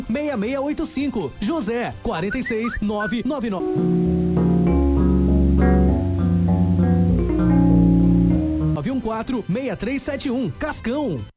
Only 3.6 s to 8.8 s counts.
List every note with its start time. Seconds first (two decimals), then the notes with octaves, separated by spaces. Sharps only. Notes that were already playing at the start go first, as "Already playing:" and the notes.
Already playing: D#4 F#4
3.75 C#3 F3 A#3
4.06 D#2
4.37 C#3 F3 A#3
4.67 C#2 C#4 F4
4.96 C#3 F#3 B3
5.27 C#2
5.58 C#3 F#3 B3
5.88 F#2
6.18 F3 B3
6.48 F#2
6.79 F3 B3
7.09 A#1
7.19 F4
7.29 D#4
7.39 A#2 F3
7.50 C#4
7.69 A#1
8.00 A#2 F3
8.30 D#2 D#4
8.61 D#3